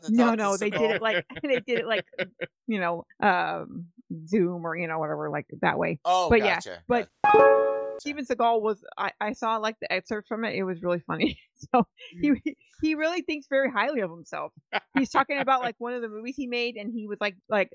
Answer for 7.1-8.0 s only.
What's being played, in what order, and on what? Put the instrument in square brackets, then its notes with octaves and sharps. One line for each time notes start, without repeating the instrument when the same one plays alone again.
[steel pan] G#5
D#6
A4
C#5